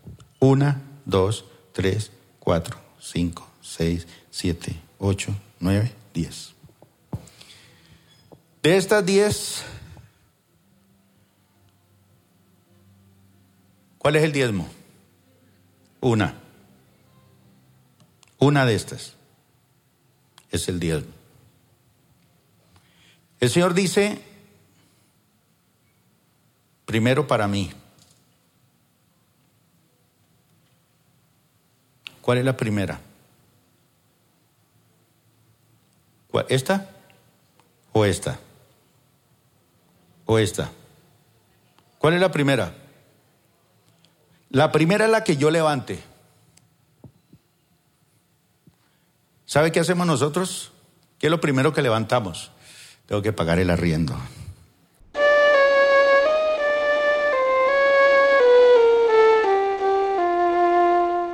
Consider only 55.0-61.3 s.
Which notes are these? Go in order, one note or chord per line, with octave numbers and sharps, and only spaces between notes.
D5
C#5
D#5
D5
C5
C#5
B4
A#4
A4
G4
G4
F4